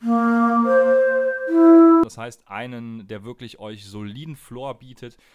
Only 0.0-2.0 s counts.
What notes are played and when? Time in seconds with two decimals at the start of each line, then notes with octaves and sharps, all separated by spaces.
0.01 A#3
0.65 C5
1.48 E4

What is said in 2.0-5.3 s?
Das heißt, einen, der wirklich euch soliden Floor bietet,